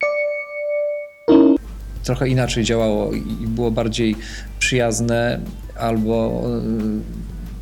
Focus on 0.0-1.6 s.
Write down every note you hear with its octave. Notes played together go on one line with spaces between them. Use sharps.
D5 C#7
C#4 D#4 E4 A#4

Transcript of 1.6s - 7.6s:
trochę inaczej działało i było bardziej przyjazne albo e,